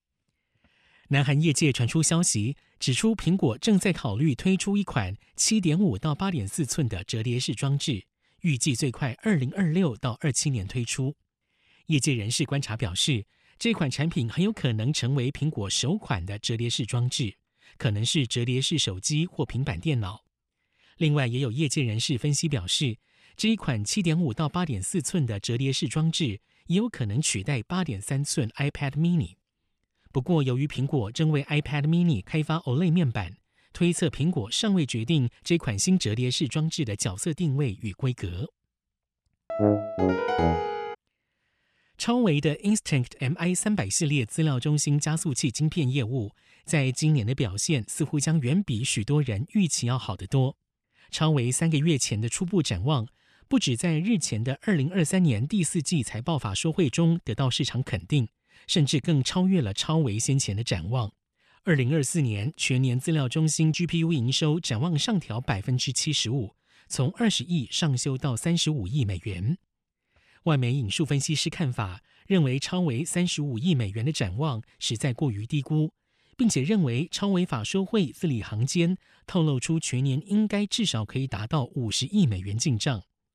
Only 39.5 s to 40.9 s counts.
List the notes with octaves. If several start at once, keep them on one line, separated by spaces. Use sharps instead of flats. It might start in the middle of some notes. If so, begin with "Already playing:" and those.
Already playing: E5
G#2
F#2 G#4
A#4
B4
F#5
E2 G#4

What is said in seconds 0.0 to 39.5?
南韩业界传出消息，指出苹果正在考虑推出一款七点五到八点四寸的折叠式装置，预计最快二零二六到二七年推出。业界人士观察表示，这款产品很有可能成为苹果首款的折叠式装置，可能是折叠式手机或平板电脑。另外，也有业界人士分析表示，这一款七点五到八点四寸的折叠式装置也有可能取代八点三寸 iPad Mini。不过，由于苹果正为 iPad Mini 开发 OLED 面板，推测苹果尚未决定这款新折叠式装置的角色定位与规格。